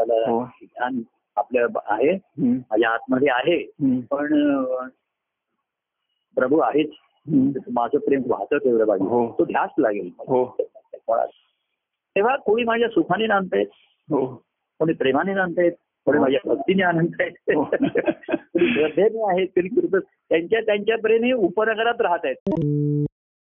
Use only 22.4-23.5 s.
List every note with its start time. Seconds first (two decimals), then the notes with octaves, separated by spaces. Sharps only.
22.47 G3
22.52 D#4
22.57 E3
22.62 D3